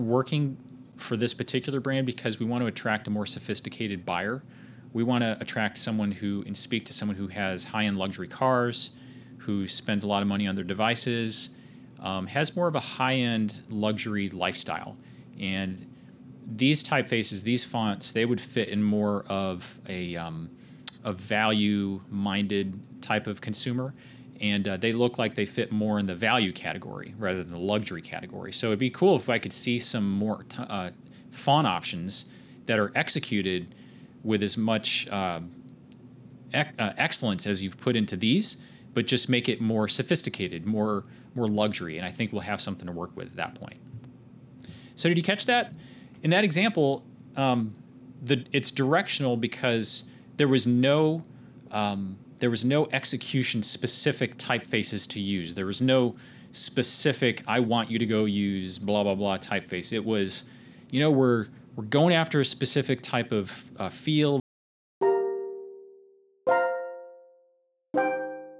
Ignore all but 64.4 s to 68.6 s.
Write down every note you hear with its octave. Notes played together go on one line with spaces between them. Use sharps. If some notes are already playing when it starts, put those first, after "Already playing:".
G4 A#4 F5 A#5
C5 F5 A#5
D#4 C5 G5